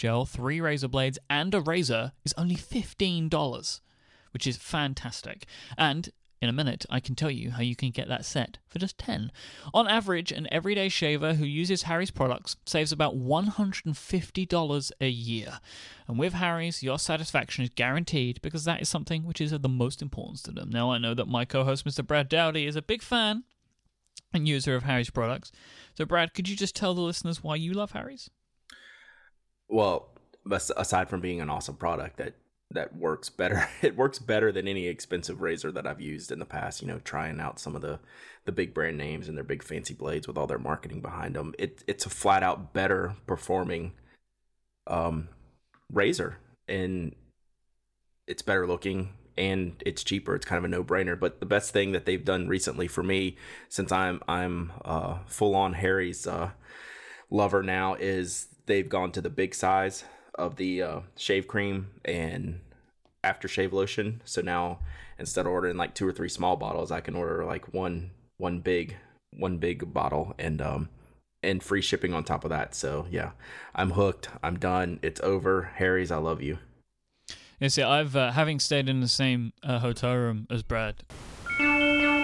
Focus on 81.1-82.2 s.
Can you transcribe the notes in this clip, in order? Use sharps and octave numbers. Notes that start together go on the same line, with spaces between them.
F6 C#7
D4 E7
G7
D4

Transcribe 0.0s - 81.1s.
gel, three razor blades, and a razor, is only $15 which is fantastic. And in a minute, I can tell you how you can get that set for just 10. On average, an everyday shaver who uses Harry's products saves about $150 a year. And with Harry's, your satisfaction is guaranteed because that is something which is of the most importance to them. Now, I know that my co host, Mr. Brad Dowdy, is a big fan and user of Harry's products. So, Brad, could you just tell the listeners why you love Harry's? Well, aside from being an awesome product that that works better, it works better than any expensive razor that I've used in the past. You know, trying out some of the the big brand names and their big fancy blades with all their marketing behind them. It it's a flat out better performing um razor and it's better looking and it's cheaper. It's kind of a no brainer. But the best thing that they've done recently for me, since I'm I'm uh, full on Harry's uh, lover now, is they've gone to the big size of the uh, shave cream and aftershave lotion. So now instead of ordering like two or three small bottles, I can order like one one big one big bottle and um and free shipping on top of that. So yeah, I'm hooked. I'm done. It's over. Harry's, I love you. Yeah, see, I've uh, having stayed in the same uh, hotel room as Brad.